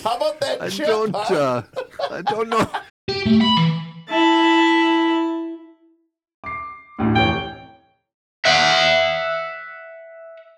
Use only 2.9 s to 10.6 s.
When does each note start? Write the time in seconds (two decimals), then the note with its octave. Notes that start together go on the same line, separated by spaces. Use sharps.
3.09 G4
3.26 A3
3.41 B5
3.57 E3
4.10 E4 A5
6.44 D6 C7
6.99 A1 D2 A2
7.15 F1 E3 C#5 G5
8.45 E5 F#5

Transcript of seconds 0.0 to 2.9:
How about that I chip? don't. huh? Uh, I don't know.